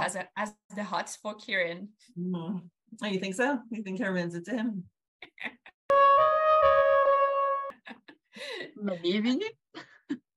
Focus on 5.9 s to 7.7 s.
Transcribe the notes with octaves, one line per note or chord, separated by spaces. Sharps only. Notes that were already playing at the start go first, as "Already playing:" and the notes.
Already playing: C#5
D#5
C#5
C#5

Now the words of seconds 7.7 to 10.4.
Maybe.